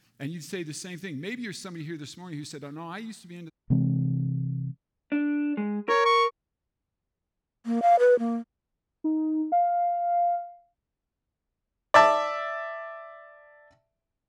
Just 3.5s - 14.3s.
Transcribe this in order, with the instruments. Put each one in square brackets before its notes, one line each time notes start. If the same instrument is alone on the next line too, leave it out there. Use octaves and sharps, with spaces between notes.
[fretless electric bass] C3 E3 G#3 C4
[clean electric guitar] D4
G#3
[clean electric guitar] A#4 [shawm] C#5
[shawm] C#6
[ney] A#3
F5
B4
A#3
[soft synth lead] D#4
F5
[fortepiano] D5 E5 A5